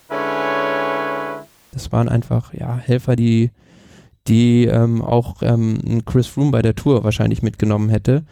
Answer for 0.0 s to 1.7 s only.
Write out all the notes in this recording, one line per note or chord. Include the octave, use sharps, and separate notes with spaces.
D3 G#3 C#4 E4 B4 C#5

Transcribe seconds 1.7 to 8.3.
Das waren einfach ja, Helfer, die, die ähm, auch ähm, Chris Froome bei der Tour wahrscheinlich mitgenommen hätte.